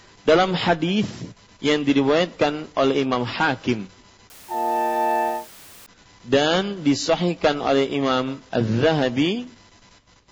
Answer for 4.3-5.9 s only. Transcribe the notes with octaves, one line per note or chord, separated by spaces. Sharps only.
A#3 F4 D#5 G5 A5